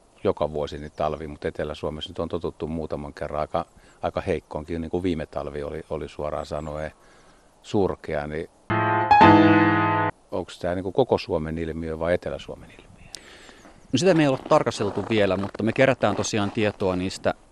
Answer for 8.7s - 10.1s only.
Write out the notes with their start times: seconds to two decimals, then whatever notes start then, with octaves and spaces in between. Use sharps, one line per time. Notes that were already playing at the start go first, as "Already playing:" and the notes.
Already playing: A2 F3 G#3
9.11 G#5
9.21 G#2 E3 G#3 A5